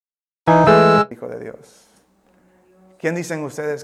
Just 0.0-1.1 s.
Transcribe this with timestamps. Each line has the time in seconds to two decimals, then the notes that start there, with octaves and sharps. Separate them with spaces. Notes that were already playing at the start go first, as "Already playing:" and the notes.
0.48 E3 D#4 G#5
0.67 E3 G#3 A3 G#4 E6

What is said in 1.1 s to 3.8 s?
Hijo de Dios? ¿Quién dicen ustedes